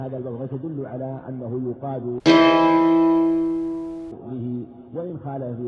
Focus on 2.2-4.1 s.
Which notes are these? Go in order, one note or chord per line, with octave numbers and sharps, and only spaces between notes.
E3 E4 C5 D#5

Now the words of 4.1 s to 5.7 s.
به وإن خالف في